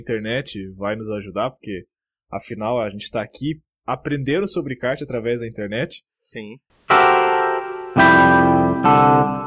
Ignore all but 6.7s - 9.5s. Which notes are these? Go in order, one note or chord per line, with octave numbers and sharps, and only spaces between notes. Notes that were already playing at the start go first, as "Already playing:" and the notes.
F#4 G4 A4 A#4 C5 E5
C2 F2 G3 E4 G5 B5
C2 D3 A4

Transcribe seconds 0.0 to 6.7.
internet vai nos ajudar, porque afinal a gente tá aqui aprendendo sobre kart através da internet. Sim.